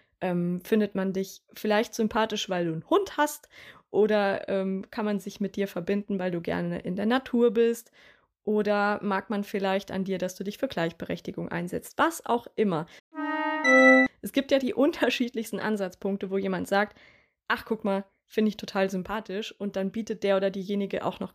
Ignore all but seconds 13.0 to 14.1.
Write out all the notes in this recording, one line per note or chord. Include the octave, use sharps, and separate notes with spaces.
D4 D#4
C4 C5 E5 B6